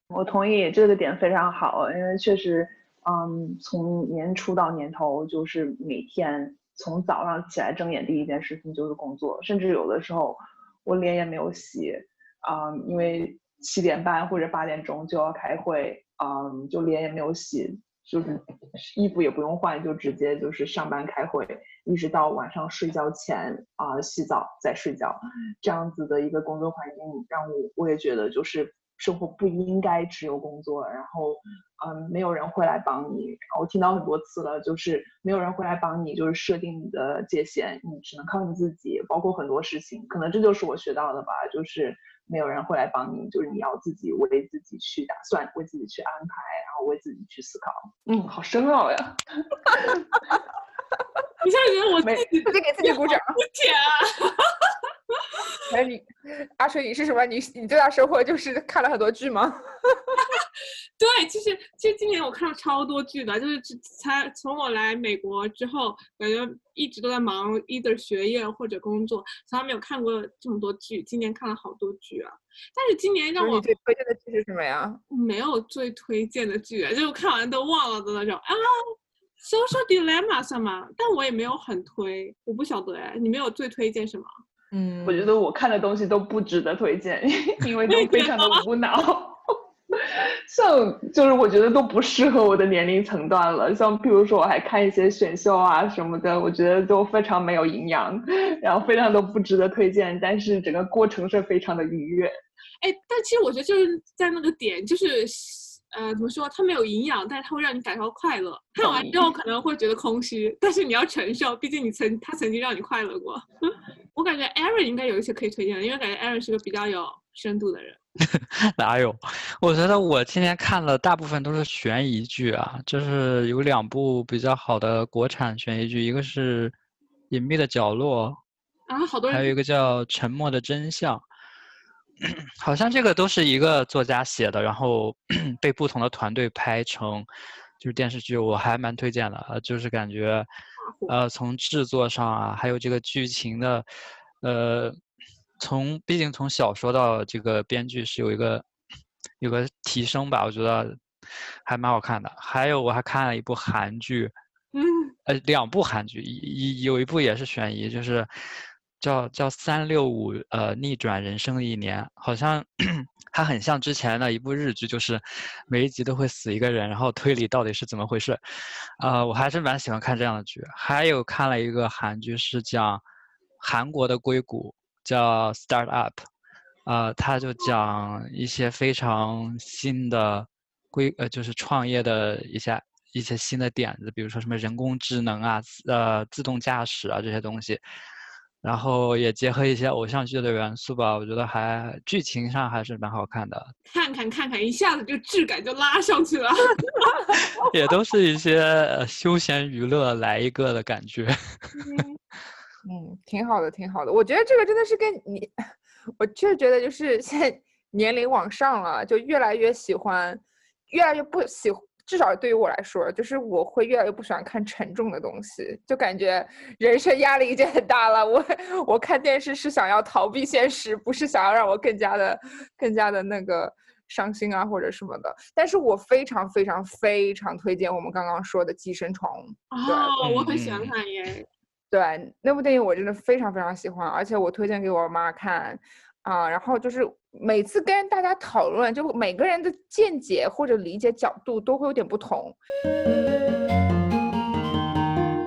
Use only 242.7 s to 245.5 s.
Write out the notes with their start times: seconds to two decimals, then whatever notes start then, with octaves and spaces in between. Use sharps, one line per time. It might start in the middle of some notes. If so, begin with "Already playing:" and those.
Already playing: C#5
242.84 D#4
243.05 A#3
243.27 C#4
243.47 A#3
243.68 F#2 F5
243.90 F3
244.11 A#3 G#5
244.33 A#3 A#5
244.54 D#3
244.63 C6
244.74 D#3
244.95 D#3 A#5
245.16 F4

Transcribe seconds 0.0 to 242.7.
我同意这个点非常好，因为确实。嗯，从年初到年头，就是每天从早上起来睁眼第一件事情就是工作，甚至有的时候我脸也没有洗，啊，因为七点半或者八点钟就要开会，嗯，就脸也没有洗，就是衣服也不用换，就直接就是上班开会，一直到晚上睡觉前啊洗澡再睡觉，这样子的一个工作环境让我我也觉得就是。生活不应该只有工作，然后，嗯，没有人会来帮你。我听到很多次了，就是没有人会来帮你，就是设定你的界限，你只能靠你自己。包括很多事情，可能这就是我学到的吧，就是没有人会来帮你，就是你要自己为自己去打算，为自己去安排，然后为自己去思考。嗯，好深奥呀！你现在觉得我自己自己给自己鼓掌？天啊！哎，你阿水，你是什么？你你最大收获就是看了很多剧吗？对，其实其实今年我看了超多剧的，就是才从我来美国之后，感觉 一直都在忙，either 学业或者工作，从来没有看过这么多剧。今年看了好多剧啊！但是今年让我最推荐的剧是什么呀？没有最推荐的剧，就是看完都忘了的那种啊。Social Dilemma 算吗？但我也没有很推，我不晓得哎，你没有最推荐什么？嗯，我觉得我看的东西都不值得推荐，因为都非常的无脑。像就是我觉得都不适合我的年龄层段了。像譬如说，我还看一些选秀啊什么的，我觉得都非常没有营养，然后非常都不值得推荐。但是整个过程是非常的愉悦。哎，但其实我觉得就是在那个点，就是。呃，怎么说？它没有营养，但是它会让你感受到快乐。看完之后可能会觉得空虚，但是你要承受，毕竟你曾他曾经让你快乐过。我感觉 Aaron 应该有一些可以推荐的，因为感觉 Aaron 是个比较有深度的人。哪有？我觉得我今天看了大部分都是悬疑剧啊，就是有两部比较好的国产悬疑剧，一个是《隐秘的角落》，啊，好多人，还有一个叫《沉默的真相》。好像这个都是一个作家写的，然后被不同的团队拍成就是电视剧，我还蛮推荐的。就是感觉，呃，从制作上啊，还有这个剧情的，呃，从毕竟从小说到这个编剧是有一个有个提升吧，我觉得还蛮好看的。还有我还看了一部韩剧，嗯，呃，两部韩剧，一有一部也是悬疑，就是。叫叫三六五，呃，逆转人生的一年，好像它很像之前的一部日剧，就是每一集都会死一个人，然后推理到底是怎么回事，啊，我还是蛮喜欢看这样的剧。还有看了一个韩剧，是讲韩国的硅谷，叫 Start Up，啊，它就讲一些非常新的硅，呃，就是创业的一些一些新的点子，比如说什么人工智能啊，呃，自动驾驶啊这些东西。然后也结合一些偶像剧的元素吧，我觉得还剧情上还是蛮好看的。看看看看，一下子就质感就拉上去了。也都是一些休闲娱乐来一个的感觉。嗯，挺好的，挺好的。我觉得这个真的是跟你，我确实觉得就是现在年龄往上了，就越来越喜欢，越来越不喜至少对于我来说，就是我会越来越不喜欢看沉重的东西，就感觉人生压力已经很大了。我我看电视是想要逃避现实，不是想要让我更加的更加的那个伤心啊或者什么的。但是我非常非常非常推荐我们刚刚说的《寄生虫》。哦，我很喜欢看耶。对，那部电影我真的非常非常喜欢，而且我推荐给我妈看。啊，然后就是每次跟大家讨论，就每个人的见解或者理解角度都会有点不同，